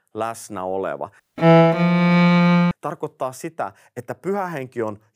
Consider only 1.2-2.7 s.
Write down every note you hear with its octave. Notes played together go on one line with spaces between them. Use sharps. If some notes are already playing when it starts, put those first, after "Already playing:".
E3
F3